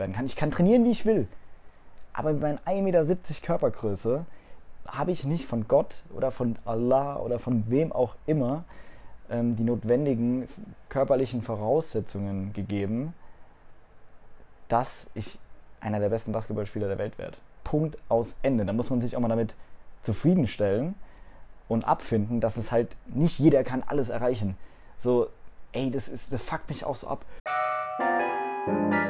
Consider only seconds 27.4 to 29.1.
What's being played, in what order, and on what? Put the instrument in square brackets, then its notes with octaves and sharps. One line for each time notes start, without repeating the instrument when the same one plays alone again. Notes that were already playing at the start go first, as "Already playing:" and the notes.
[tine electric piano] D#5 F#5 D6 E6
B3 C4 F4 D5 F5 A#5
G4 G#5 B5
G2 F3 G3 G#3 D4
B4 D5 G#5 A#5 F6 B6